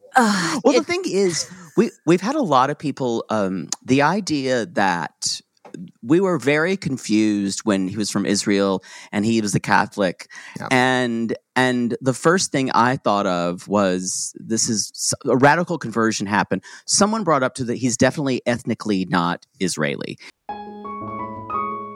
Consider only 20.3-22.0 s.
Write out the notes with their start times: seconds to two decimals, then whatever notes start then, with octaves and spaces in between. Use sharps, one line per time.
20.49 G#3 G#5
20.67 G#3
20.84 G#3 C#6
21.01 A2
21.08 C#6
21.18 A2 B5
21.36 A2
21.50 D#6
21.54 G#3 C#6
21.72 G#3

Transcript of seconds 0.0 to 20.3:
What. Ugh, Well, it- the thing is, we we've had a lot of people. Um, the idea that we were very confused when he was from Israel and he was a Catholic, Yeah. and and the first thing I thought of was this is a radical conversion happened. Someone brought up to that he's definitely ethnically not Israeli.